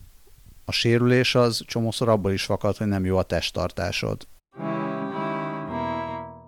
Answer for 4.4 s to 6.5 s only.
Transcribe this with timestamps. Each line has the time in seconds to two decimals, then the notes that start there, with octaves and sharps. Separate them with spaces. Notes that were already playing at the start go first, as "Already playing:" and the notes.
4.57 C#3 E3 G#3 C#4 E4 G4
5.12 D#3 G#3 C#4 E4
5.67 E2 B2 A#3 E4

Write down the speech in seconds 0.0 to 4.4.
a sérülés az csomószor abból is fakad, hogy nem jó a testtartásod.